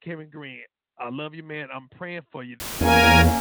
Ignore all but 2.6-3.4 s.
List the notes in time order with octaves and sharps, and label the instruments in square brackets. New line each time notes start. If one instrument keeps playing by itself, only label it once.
[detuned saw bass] E2 [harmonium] A#3 C#4 [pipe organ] A#4 G#5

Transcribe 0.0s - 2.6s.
Kevin Green, I love you, man. I'm praying for you.